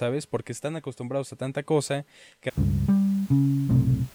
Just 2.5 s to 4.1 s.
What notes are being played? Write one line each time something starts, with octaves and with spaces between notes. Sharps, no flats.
C#2 G2
G3
C#3
F#1 B1 A2 C3